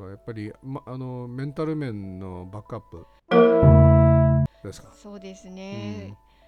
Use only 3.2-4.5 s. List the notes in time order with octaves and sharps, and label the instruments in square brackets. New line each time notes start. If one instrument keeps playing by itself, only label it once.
[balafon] F3 A#3 A#4 [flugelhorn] E4
[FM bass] E2 [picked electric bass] C#3 A3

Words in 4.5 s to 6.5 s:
ですか？そうですね、